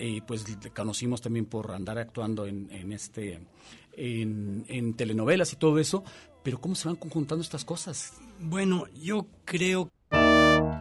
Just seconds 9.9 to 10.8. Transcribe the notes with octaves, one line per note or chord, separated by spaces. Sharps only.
D#2 D#3 D5 E5 E7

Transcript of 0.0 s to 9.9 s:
eh, pues conocimos también por andar actuando en, en este en, en, telenovelas y todo eso, pero ¿cómo se van conjuntando estas cosas? Bueno, yo creo